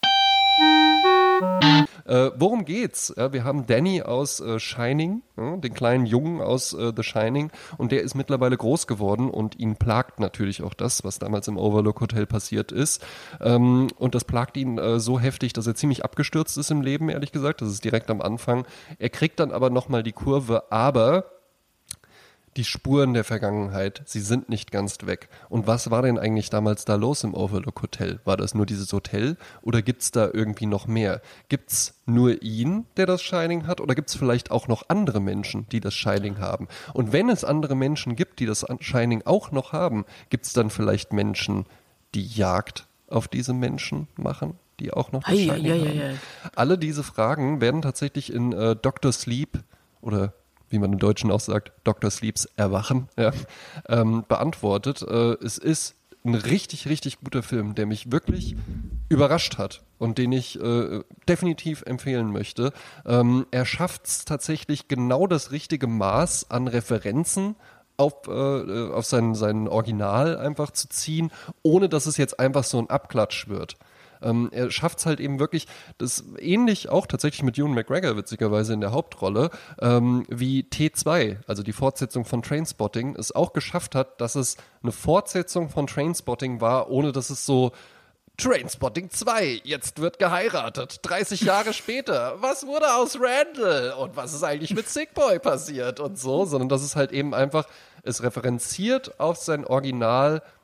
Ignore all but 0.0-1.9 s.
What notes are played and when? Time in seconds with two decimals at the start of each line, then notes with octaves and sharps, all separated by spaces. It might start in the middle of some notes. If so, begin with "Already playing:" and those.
0.04 G5
0.60 D#4
1.05 F#4
1.41 F#3
1.62 D#3 D4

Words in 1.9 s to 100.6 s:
Äh, worum geht's? Ja, wir haben Danny aus äh, Shining, den kleinen Jungen aus äh, The Shining, und der ist mittlerweile groß geworden und ihn plagt natürlich auch das, was damals im Overlook Hotel passiert ist. Ähm, und das plagt ihn äh, so heftig, dass er ziemlich abgestürzt ist im Leben, ehrlich gesagt. Das ist direkt am Anfang. Er kriegt dann aber nochmal die Kurve, aber die Spuren der Vergangenheit, sie sind nicht ganz weg. Und was war denn eigentlich damals da los im Overlook Hotel? War das nur dieses Hotel oder gibt's da irgendwie noch mehr? Gibt's nur ihn, der das Shining hat oder gibt's vielleicht auch noch andere Menschen, die das Shining haben? Und wenn es andere Menschen gibt, die das Shining auch noch haben, gibt's dann vielleicht Menschen, die Jagd auf diese Menschen machen? Die auch noch das Shining haben. Alle diese Fragen werden tatsächlich in äh, Dr. Sleep oder wie man im Deutschen auch sagt, Dr. Sleeps Erwachen, ja, ähm, beantwortet. Äh, es ist ein richtig, richtig guter Film, der mich wirklich überrascht hat und den ich äh, definitiv empfehlen möchte. Ähm, er schafft es tatsächlich genau das richtige Maß an Referenzen auf, äh, auf sein, sein Original einfach zu ziehen, ohne dass es jetzt einfach so ein Abklatsch wird. Ähm, er schafft es halt eben wirklich, das ähnlich auch tatsächlich mit Ewan McGregor witzigerweise in der Hauptrolle, ähm, wie T2, also die Fortsetzung von Trainspotting, es auch geschafft hat, dass es eine Fortsetzung von Trainspotting war, ohne dass es so Trainspotting 2, jetzt wird geheiratet. 30 Jahre später, was wurde aus Randall? Und was ist eigentlich mit Sick Boy passiert? Und so, sondern das ist halt eben einfach, es referenziert auf sein Original,